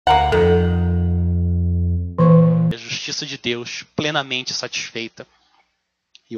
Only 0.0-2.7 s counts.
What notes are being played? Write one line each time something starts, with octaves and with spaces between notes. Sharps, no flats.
D2 A#3 A#4 F#5
F2 D#3 A4
A#2 E3 C5 C#6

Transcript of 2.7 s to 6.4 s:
a justiça de Deus plenamente satisfeita e